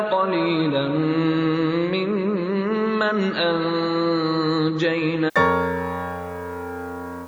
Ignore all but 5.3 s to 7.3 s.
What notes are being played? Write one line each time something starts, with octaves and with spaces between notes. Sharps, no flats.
F2 A#4 C#5 C#6 A6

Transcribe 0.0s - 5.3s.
قليلا ممن أنجينا